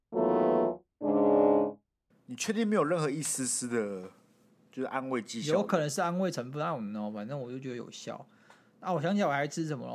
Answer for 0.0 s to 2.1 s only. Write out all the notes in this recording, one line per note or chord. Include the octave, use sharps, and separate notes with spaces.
D#2 E3 F#3 A3 B3 F4
G#2 C#3 G#3 D4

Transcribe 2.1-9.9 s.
你确定没有任何一丝丝的，就是安慰剂效？有可能是安慰成分，那我们呢？反正我就觉得有效。啊，我想起来我还吃什么了？